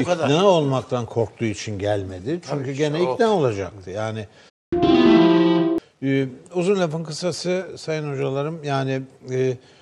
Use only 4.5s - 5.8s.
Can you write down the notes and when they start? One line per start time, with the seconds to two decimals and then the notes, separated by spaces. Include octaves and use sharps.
4.73 F4
4.83 C4 E4 G4
4.94 B3
5.06 A3 E4 G4
5.16 F3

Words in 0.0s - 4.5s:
kadar. ikna olmaktan korktuğu için gelmedi. Çünkü gene işte o. ikna olacaktı. Yani